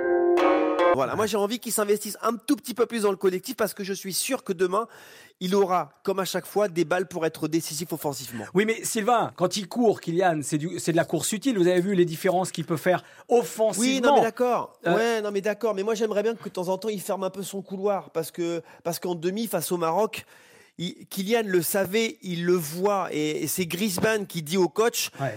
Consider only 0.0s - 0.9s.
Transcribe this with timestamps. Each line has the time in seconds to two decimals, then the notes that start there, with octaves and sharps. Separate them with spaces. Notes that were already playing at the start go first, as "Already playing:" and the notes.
Already playing: C3 F4
0.37 D#3 F#3
0.79 F3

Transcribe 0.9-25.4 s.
Voilà. Moi, j'ai envie qu'il s'investisse un tout petit peu plus dans le collectif parce que je suis sûr que demain, il aura, comme à chaque fois, des balles pour être décisif offensivement. Oui, mais Sylvain, quand il court, Kylian, c'est de la course utile. Vous avez vu les différences qu'il peut faire offensivement. Oui, non, mais d'accord. Euh, ouais, non, mais d'accord. Mais moi, j'aimerais bien que de temps en temps, il ferme un peu son couloir parce que, parce qu'en demi, face au Maroc, Kylian le savait, il le voit, et, c'est Griezmann qui dit au coach,